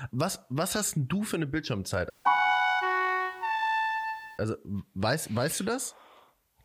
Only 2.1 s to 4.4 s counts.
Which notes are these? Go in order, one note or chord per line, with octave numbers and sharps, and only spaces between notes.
F#5 G#5 B5 C#6
F#4
A5